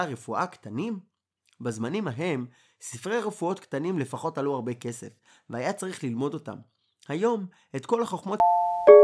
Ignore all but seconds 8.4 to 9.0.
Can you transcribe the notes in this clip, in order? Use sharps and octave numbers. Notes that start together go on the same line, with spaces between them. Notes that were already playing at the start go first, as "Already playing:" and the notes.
Already playing: F5 A5
G#4 D5